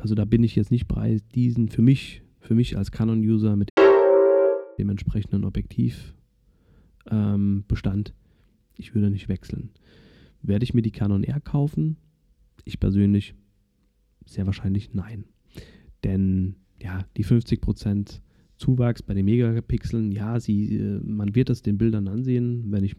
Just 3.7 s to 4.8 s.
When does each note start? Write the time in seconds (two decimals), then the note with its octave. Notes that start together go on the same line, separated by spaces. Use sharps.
3.77 E4 G4 A4 A#4 C5 C#5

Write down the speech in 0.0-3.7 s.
Also da bin ich jetzt nicht bereit, diesen für mich, für mich als Canon-User mit